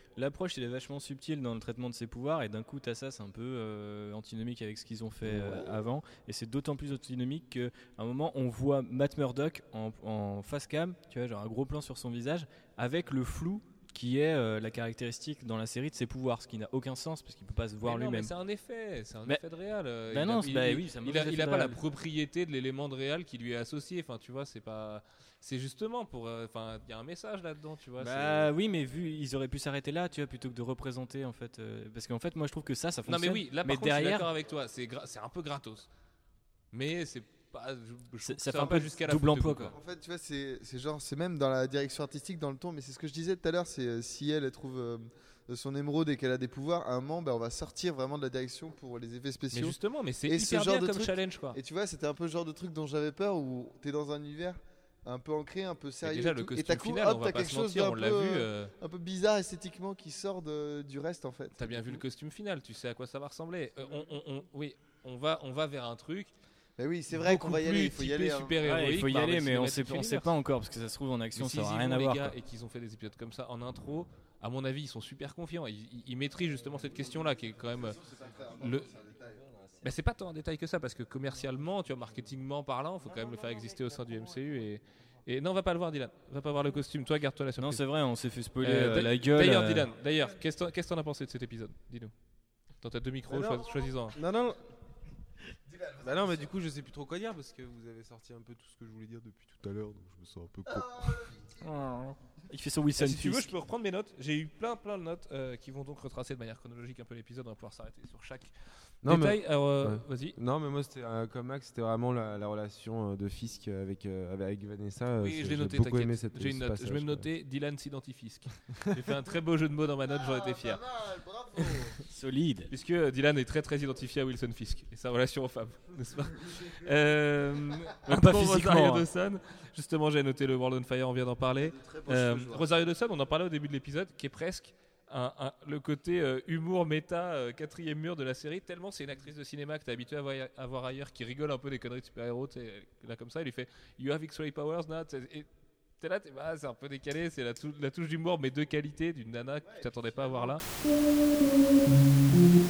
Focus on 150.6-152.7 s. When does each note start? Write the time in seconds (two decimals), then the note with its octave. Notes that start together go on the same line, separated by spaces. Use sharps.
150.84 D4
151.41 C#4
151.86 C#3
152.33 F3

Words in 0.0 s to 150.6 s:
l'approche elle est vachement subtile dans le traitement de ses pouvoirs et d'un coup t'as ça c'est un peu euh, antinomique avec ce qu'ils ont fait euh, avant. Et c'est d'autant plus antinomique qu'à un moment on voit Matt Murdock en, en face cam tu vois genre un gros plan sur son visage avec le flou qui est euh, la caractéristique dans la série de ses pouvoirs ce qui n'a aucun sens parce qu'il peut pas se voir lui-même C'est un effet, c'est un Mais- effet de réal. euh, Bah il non, a- c'est- il- bah il- oui, c'est un il mauvais a, il effet a de pas la propriété de l'élément de réal qui lui est associé. Enfin, tu vois, c'est pas. C'est justement pour. euh, Enfin, il y a un message là-dedans, tu vois. bah oui mais vu ils auraient pu s'arrêter là tu vois plutôt que de représenter en fait parce qu'en fait moi je trouve que ça ça fonctionne Non, mais oui, là, par mais contre, je suis derrière d'accord avec toi. C'est c'est un peu gratos. Mais c'est pas. je- ça fait va un pas peu jusqu'à la double emploi, quoi. En fait, tu vois, c'est c'est genre, c'est même dans la direction artistique, dans le ton, mais c'est ce que je disais tout à l'heure, c'est euh, si elle, elle trouve euh, son émeraude et qu'elle a des pouvoirs, à un moment, bah, on va sortir vraiment de la direction pour les effets Mais spéciaux. justement, mais c'est Et ce hyper genre bien de comme truc- challenge, quoi. Et tu vois, c'était un peu le genre de truc dont j'avais peur où t'es dans un univers un peu ancré, un peu Et sérieux. déjà, et le tout, et costume t'as coup, final, hop, on pas quelque se chose mentir, on l'a peu, vu. euh, un peu bizarre esthétiquement qui sort de- du reste en fait. T'as bien vu le costume final, tu sais à quoi ça va ressembler. Euh, on, on- on- oui, on va, on va vers un truc. Mais oui, c'est vrai qu'on va y aller, il faut y aller. hein. Ouais, il faut y Marvel aller mais on Cinematic sait, on pas encore parce que ça se trouve en action ça aura rien à les voir quoi. et qu'ils ont fait des épisodes comme ça en intro, à mon avis, ils sont super confiants. Ils, ils- ils maîtrisent justement cette question-là qui est quand même le. Mais c'est pas tant en détail que ça parce que commercialement, tu vois, marketingment parlant, il faut quand même le faire exister au sein du MCU et. Et non, va pas le voir, Dylan. Va pas voir le costume. Toi, garde-toi la Non surprise. c'est vrai on s'est fait spoiler Euh, euh, d'a- la gueule D'ailleurs, euh, Dylan, d'ailleurs, qu'est-ce que t'en- qu'est-ce que t'en as pensé de cet épisode? Dis-nous. Dans ta deux micros, Mais non. choisis- choisis-en un. Non, non. Bah non, mais du coup, je sais plus trop quoi dire parce que vous avez sorti un peu tout ce que je voulais dire depuis tout à l'heure, donc je me sens un peu con. il fait son Wilson si tu veux, Fisk. je peux reprendre mes notes. J'ai eu plein, plein de notes euh, qui vont donc retracer de manière chronologique un peu l'épisode. On va pouvoir s'arrêter sur chaque Non, détail. Alors, euh, Ouais. vas-y. Non, mais moi, c'était euh, comme Max, c'était vraiment la, la relation euh, de Fisk avec, euh, avec Vanessa. Oui, je l'ai j'ai noté. beaucoup t'inquiète. aimé cette J'ai une note. Je vais me noter. Dylan s'identifie. J'ai fait un très beau jeu de mots dans ma note. J'en étais fier. bravo. Solide Puisque euh, Dylan est très très identifié à Wilson Fisk et sa relation aux femmes, n'est-ce pas euh, Même pas pour Rosario hein. Dawson, justement j'ai noté le World on Fire, on vient d'en parler. Euh, Rosario Dawson, on en parlait au début de l'épisode, qui est presque un- un- le côté euh, humour méta euh, quatrième mur de la série, tellement c'est une actrice de cinéma que t'es habitué à voir, à voir ailleurs, qui rigole un peu des conneries de super-héros, là comme ça, il lui fait You have X-ray powers now et T'es là, t'es, bah, c'est un peu décalé, c'est la, tou- la touche d'humour, mais de qualité, d'une nana que tu t'attendais pas à voir là.